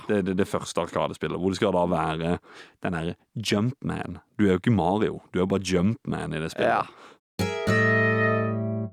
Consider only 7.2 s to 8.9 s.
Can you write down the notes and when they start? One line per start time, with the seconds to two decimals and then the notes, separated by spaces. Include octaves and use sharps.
7.39 G#4 A#4 E5
7.67 A2 G3 A4 D#5 E5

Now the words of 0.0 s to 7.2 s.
Det det, det første arkadespillet, hvor det skal da være den derre Jumpman. Du er jo ikke Mario, du er jo bare Jumpman i det spillet. Ja.